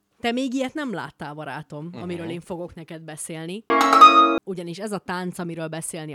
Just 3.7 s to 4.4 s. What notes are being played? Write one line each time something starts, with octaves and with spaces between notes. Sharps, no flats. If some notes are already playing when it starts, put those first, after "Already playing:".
Already playing: A#3 C#4 E4
E6
E6
D#6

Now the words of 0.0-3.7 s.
Te még ilyet nem láttál, barátom, Mhm. amiről én fogok neked beszélni,